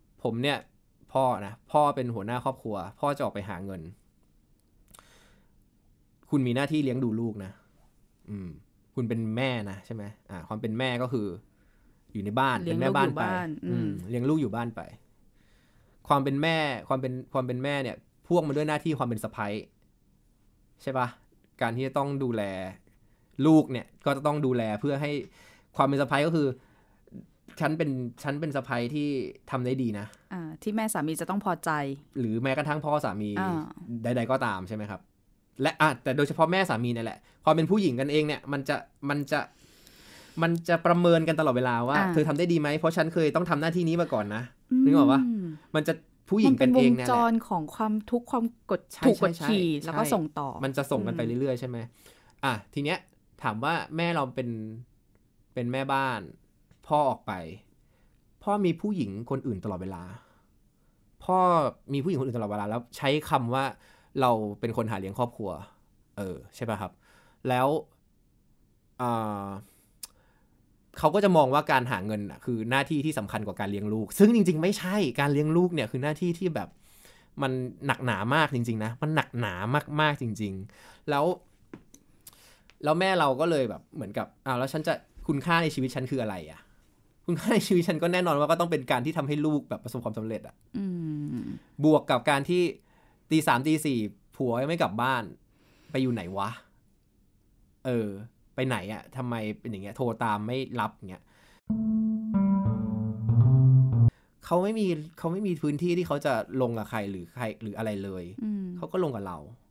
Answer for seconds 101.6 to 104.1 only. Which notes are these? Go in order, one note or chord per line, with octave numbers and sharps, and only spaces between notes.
A3
G3
A2
A#2
C3
A#2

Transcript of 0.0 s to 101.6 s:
ผมเนี่ยพ่อนะพ่อเป็นหัวหน้าครอบครัว พ่อจะออกไปหาเงินคุณมีหน้าที่เลี้ยงดูลูกนะอืมคุณเป็นแม่นะใช่ไหมอ่า ความเป็นแม่ก็คืออยู่ในบ้านเลี้เป็ยงนแม่บ้านลูกอยู่ไปบ้านอืมอืมเลี้ยงลูกอยู่บ้านไปความเป็นแม่ ความเป็นความเป็นแม่เนี่ยพ่วงมาด้วยหน้าที่ความเป็นสะใภ้ใช่ปะการที่จะต้องดูแลลูกเนี่ยก็จะต้องดูแลเพื่อให้ความเป็นสะใภ้ก็คือฉันเป็นฉันเป็นสะใภ้ที่ทำได้ดีนะอ่าที่แม่สามีจะต้องพอใจหรือแม้กระทั่งพ่อสามีอ่าใด ๆ ก็ตามใช่ไหมครับและอะแต่โดยเฉพาะแม่สามีเนี่ยแหละ พอเป็นผู้หญิงกันเองเนี่ย มันจะมันจะมันจะประเมินกันตลอดเวลาว่า เธอทำได้ดีไหมเพราะฉันเคยต้องทำหน้าที่นี้มาก่อนนะนึกออกปะมมันจะผู้หญิมังนเป็กันนวเองงเนี่ยจแหละรของความทุกข์ความกดใช่ถูกกดใช่ขี่ใช่แล้วก็ส่งต่อ มันจะส่งกันไปเรื่อยๆใช่ไหมอะทีเนี้ยถามว่าแม่เราเป็นเป็นแม่บ้านพ่อออกไปพ่อมีผู้หญิงคนอื่นตลอดเวลาพ่อมีผู้หญิงคนอื่นตลอดเวลา แล้วใช้คำว่าเราเป็นคนหาเลี้ยงครอบครัวเออ ใช่ป่ะครับแล้วอ่าเขาก็จะมองว่าการหาเงินน่ะคือหน้าที่ที่สำคัญกว่าการเลี้ยงลูก ซึ่งจริง ๆ ไม่ใช่การเลี้ยงลูกเนี่ยคือหน้าที่ที่แบบมันหนักหนามากจริง ๆ นะ มันหนักหนามากๆจริง ๆ แล้วแล้วแม่เราก็เลยแบบเหมือนกับอ้าวแล้วฉันจะคุณค่าในชีวิตฉันคืออะไรอะคุณค่าในชีวิตฉันก็แน่นอนว่าก็ต้องเป็นการที่ทำให้ลูกแบบประสบความสำเร็จอะอืมบวกกับการที่ตีสามตีสี่ผัวยังไม่กลับบ้านไปอยู่ไหนวะเออไปไหนอะทำไมเป็นอย่างเงี้ยโทรตามไม่รับอย่างเงี้ย